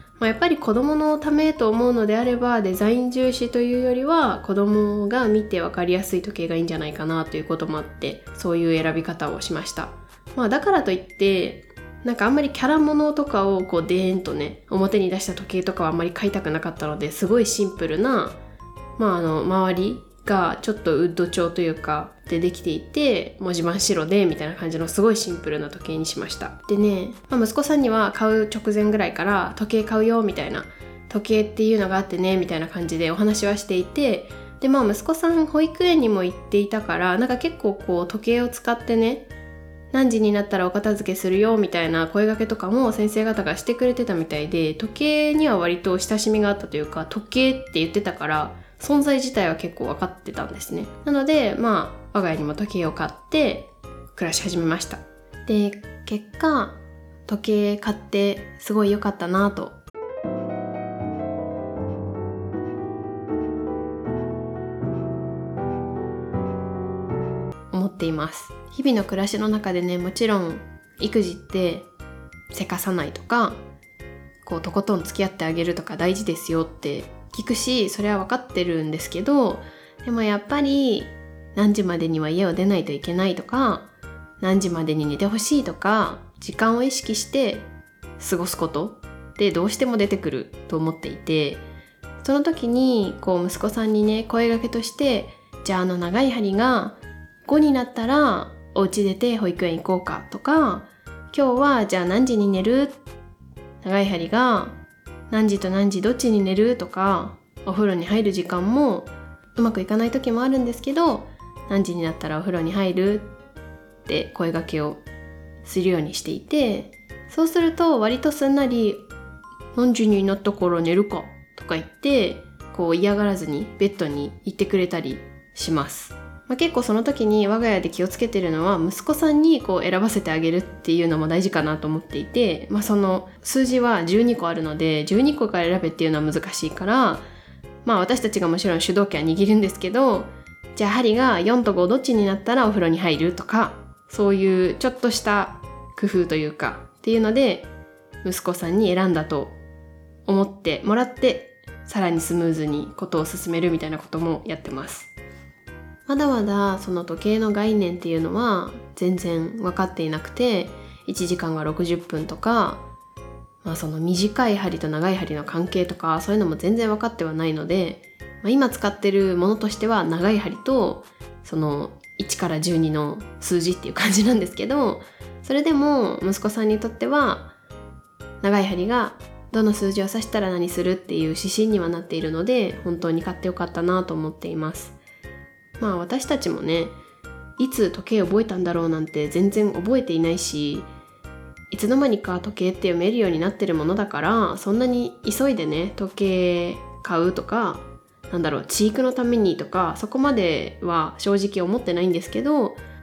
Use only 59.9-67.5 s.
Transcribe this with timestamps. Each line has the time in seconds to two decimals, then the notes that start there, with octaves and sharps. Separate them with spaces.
59.94 A4
60.02 B4
60.09 C5
60.17 D#5
60.24 A2 F#3 B3 D#4 C5 E5
60.49 D#5 F#5
60.74 D#5 F#5
60.99 F#2 D#3 A3 D#5 F#5
61.19 C5 E5
61.38 B4 D#5
61.51 C5
61.57 G4 B4
61.76 G1 F#2 D#3 G3 A4 C5
62.14 F#4 A4
62.53 A2 E3 B3 D#4 F#4
62.78 G4
63.04 G4
63.28 D#2 D#3 A3 D#4 F#4 A4
63.57 A4
63.67 G4 B4
64.05 E2 B2 A3 E4 F#4 A4
64.31 F#4
64.56 F#4
64.81 E2 C3 F#3 A3 E4
65.57 E2 B2 G3 B3 G4
65.95 F#4 A4
66.33 F#1 F#2 F#3 B3 G4 B4
66.59 G4
66.75 F#4
66.84 G4
67.09 C2 C3 F#3 F#4 A4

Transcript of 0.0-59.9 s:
まあ、やっぱり子どものためと思うのであればデザイン重視というよりは子どもが見て分かりやすい時計がいいんじゃないかなということもあってそういう選び方をしました。まあ、だからといってなんかあんまりキャラものとかをこうデーンとね表に出した時計とかはあんまり買いたくなかったのですごいシンプルなまああの周りがちょっとウッド調というかでできていて文字真っ白でみたいな感じのすごいシンプルな時計にしました。でね、まあ、息子さんには買う直前ぐらいから時計買うよみたいな時計っていうのがあってねみたいな感じでお話はしていてでまあ息子さん保育園にも行っていたからなんか結構こう時計を使ってね何時になったらお片付けするよみたいな声掛けとかも先生方がしてくれてたみたいで時計には割と親しみがあったというか時計って言ってたから存在自体は結構分かってたんですね。なので、まあ、我が家にも時計を買って暮らし始めました。で、結果、時計買ってすごい良かったなと